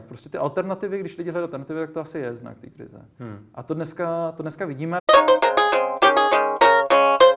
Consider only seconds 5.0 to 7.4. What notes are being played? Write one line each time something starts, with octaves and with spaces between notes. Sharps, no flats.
D#5
C#3 G#3 D#4 C#5
C5
C#3 G#3 C4 A#4
G#4
C#3 G#3 C4
D#3 G#3 C#4 G4
G#4
D#3 G#3 C#4
C#3 G#3 C#4 A#4
C#3 G#3 C#4
C#3 C5